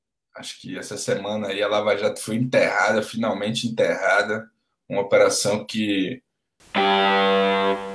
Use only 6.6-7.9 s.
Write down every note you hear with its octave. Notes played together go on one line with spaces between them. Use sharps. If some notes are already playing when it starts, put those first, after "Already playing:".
G2 G4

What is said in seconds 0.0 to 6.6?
Acho que essa semana aí a Lava Jato foi enterrada, finalmente enterrada, uma operação que